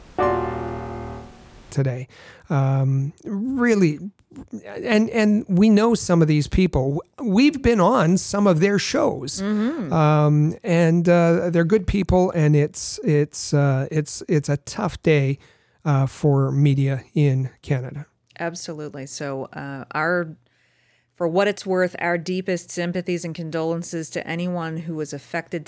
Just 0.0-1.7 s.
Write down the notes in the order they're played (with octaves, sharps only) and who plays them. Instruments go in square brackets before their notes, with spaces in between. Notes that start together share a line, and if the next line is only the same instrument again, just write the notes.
[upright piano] D#1 F4 C6 [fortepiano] F#4 D5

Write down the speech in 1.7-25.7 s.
today um, really and and we know some of these people. We've been on some of their shows, mm-hmm. um, and uh, they're good people. And it's it's uh, it's it's a tough day uh, for media in Canada. Absolutely. So uh, our For what it's worth, our deepest sympathies and condolences to anyone who was affected